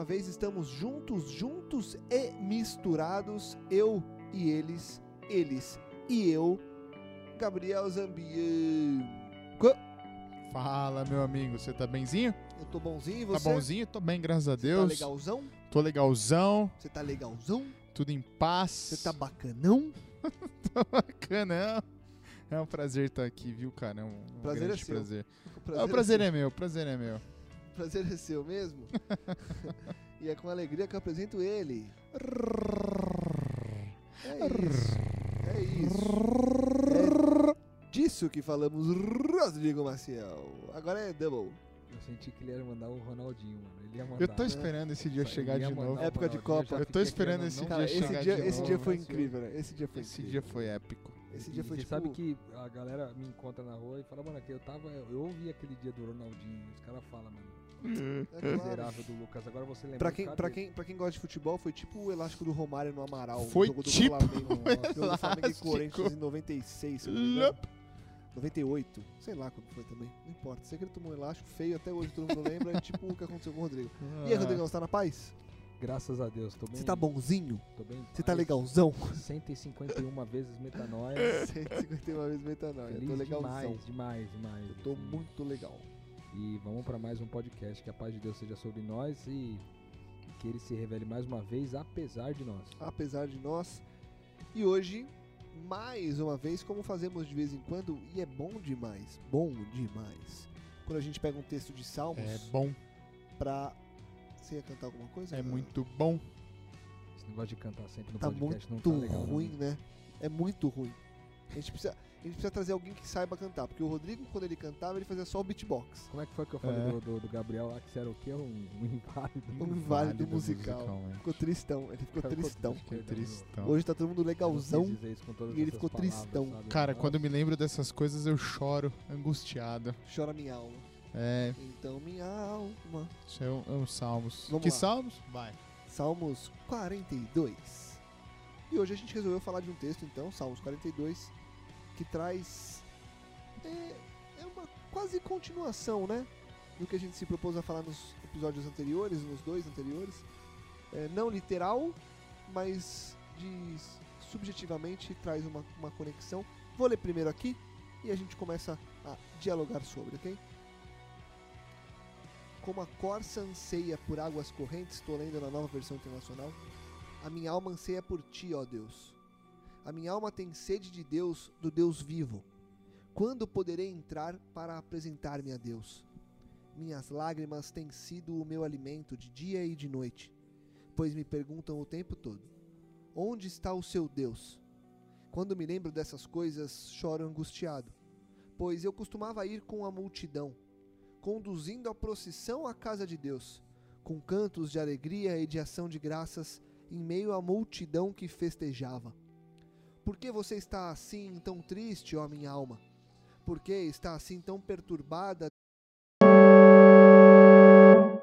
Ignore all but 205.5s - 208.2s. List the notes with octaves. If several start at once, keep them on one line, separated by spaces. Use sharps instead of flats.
G3 A3 C#5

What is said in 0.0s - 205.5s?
vez estamos juntos, juntos e misturados, eu e eles, eles e eu, Gabriel Zambianco. Fala, meu amigo, você tá benzinho? Eu tô bonzinho e Tá você? bonzinho? Tô bem, graças a Você Deus. tá legalzão? Tô legalzão, Você tá legalzão? Tudo em paz. Você tá bacanão? bacana. É um prazer estar aqui, viu, cara? É um, um Prazer é grande seu. prazer. O Prazer, o prazer é é meu, o prazer é meu. O prazer é seu mesmo? e é com alegria que eu apresento ele. É isso. É isso. É disso que falamos, Rodrigo Maciel. Agora é double. Eu senti que ele ia mandar o Ronaldinho, mano. Ele ia mandar. Eu tô esperando esse dia chegar de novo. Época de Copa. Eu tô esperando esse não Cara, dia esse chegar dia, de esse novo. dia foi Mas, incrível, né? Esse dia foi Esse incrível. dia foi épico. Esse E dia foi você tipo... sabe que a galera me encontra na rua e fala, mano, aqui eu tava. Eu ouvi aquele dia do Ronaldinho. Os caras falam, mano. É claro. Miserável do Lucas. Agora você lembra. Pra quem, pra, quem, pra quem gosta de futebol, foi tipo o elástico do Romário no Amaral. Foi jogo do tipo Flamengo, o no jogo do Flamengo e elástico. Corinthians em 96, se 98, sei lá quando foi também, não importa. Sei que ele tomou um elástico feio, até hoje todo mundo lembra, é tipo o que aconteceu com o Rodrigo. E aí, Rodrigão, você tá na paz? Graças a Deus, tô bem. Você tá bonzinho? Tô bem. Você tá legalzão? 151 vezes metanoia. 151 vezes metanoia, eu Feliz tô legalzão. demais, demais, demais. Tô assim. muito legal. E vamos pra mais um podcast. Que a paz de Deus seja sobre nós e que ele se revele mais uma vez, apesar de nós. apesar de nós. E hoje, mais uma vez, como fazemos de vez em quando, e é bom demais, bom demais. Quando a gente pega um texto de Salmos É bom, pra. Você ia cantar alguma coisa? é muito bom. Esse negócio de cantar sempre no Tá podcast muito não tá legal. não. ruim, né? É muito ruim. A gente, precisa, a gente precisa trazer alguém que saiba cantar, porque o Rodrigo, quando ele cantava, ele fazia só o beatbox. Como é que foi que eu falei É. do, do, do Gabriel lá, que você era o quê? Um, um inválido? Um inválido musical. né? Ficou tristão, ele ficou tristão. Tristão. Hoje tá todo mundo legalzão. isso e ele ficou palavras, tristão. sabe? Cara, Nossa. quando eu me lembro dessas coisas, eu choro, angustiado. Chora minha alma. É, Então minha alma. isso é um, é um salmos. Vamos que lá. salmos? Vai. Salmos 42. E hoje a gente resolveu falar de um texto, então, Salmos 42, que traz. É, é uma quase continuação, né? Do que a gente se propôs a falar nos episódios anteriores, nos dois anteriores. É, não literal, mas de, subjetivamente traz uma, uma conexão. Vou ler primeiro aqui e a gente começa a dialogar sobre, ok? Como a corça anseia por águas correntes, estou lendo na nova versão internacional. A minha alma anseia por ti, ó Deus. A minha alma tem sede de Deus, do Deus vivo. Quando poderei entrar para apresentar-me a Deus? Minhas lágrimas têm sido o meu alimento de dia e de noite, pois me perguntam o tempo todo: Onde está o seu Deus? Quando me lembro dessas coisas, choro angustiado, pois eu costumava ir com a multidão conduzindo a procissão à casa de Deus, com cantos de alegria e de ação de graças em meio à multidão que festejava. Por que você está assim tão triste, ó minha alma? Por que está assim tão perturbada